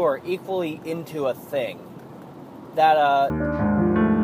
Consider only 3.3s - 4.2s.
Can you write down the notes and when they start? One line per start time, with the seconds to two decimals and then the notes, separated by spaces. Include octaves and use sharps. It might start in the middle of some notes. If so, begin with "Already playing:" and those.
Already playing: D#2
3.40 D4
3.59 G#2
3.77 F3
3.96 A3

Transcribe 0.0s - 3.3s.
are equally into a thing, that uh,